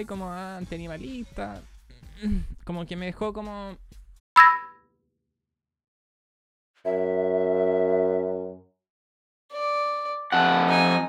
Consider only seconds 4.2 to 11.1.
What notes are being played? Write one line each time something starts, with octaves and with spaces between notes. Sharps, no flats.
B5 E6 G#6 A#6
F#2 E5
D5
F2 F#5 A5
D#4 G#5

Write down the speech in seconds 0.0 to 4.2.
Como ah. Como que me dejó como